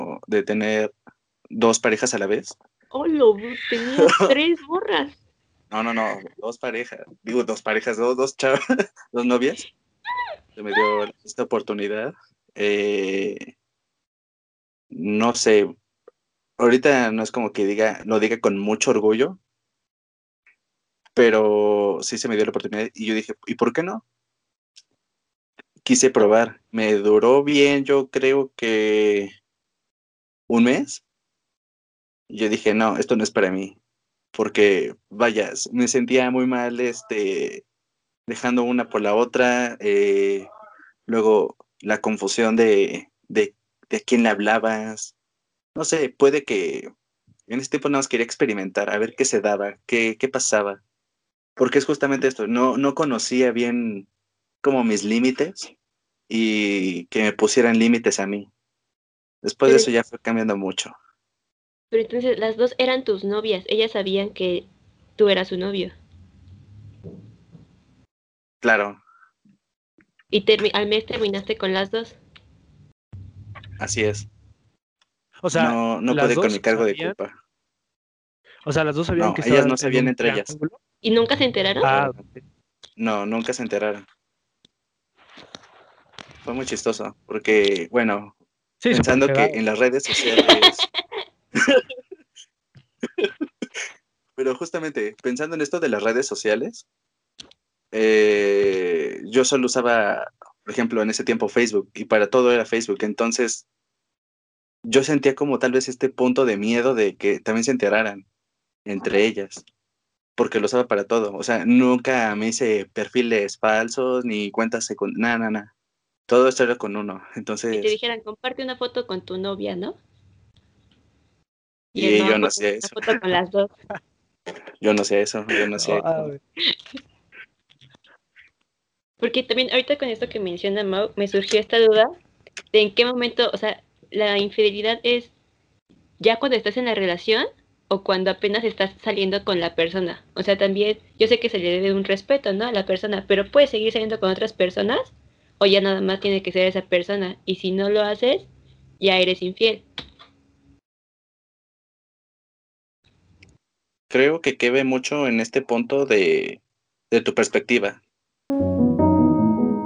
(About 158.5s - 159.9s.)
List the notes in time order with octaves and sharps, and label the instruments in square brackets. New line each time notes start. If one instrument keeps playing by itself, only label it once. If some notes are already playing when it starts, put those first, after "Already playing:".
Already playing: [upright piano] C#4
F#2
E3 B3
F#2 D#4
E3 B3
A2
G#3 B3